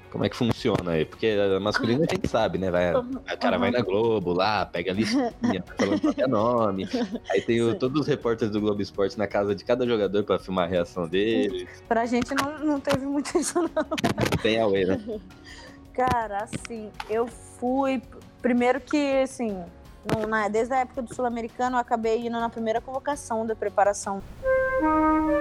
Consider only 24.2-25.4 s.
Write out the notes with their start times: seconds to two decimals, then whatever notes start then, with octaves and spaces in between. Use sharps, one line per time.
24.43 C5
24.80 D#4
25.26 D5